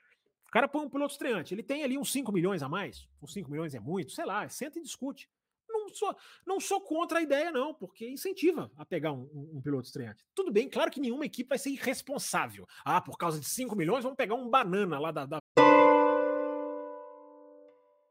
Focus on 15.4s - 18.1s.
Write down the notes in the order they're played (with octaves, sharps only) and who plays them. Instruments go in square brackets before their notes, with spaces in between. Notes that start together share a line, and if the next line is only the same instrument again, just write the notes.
[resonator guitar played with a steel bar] D4 B4 C5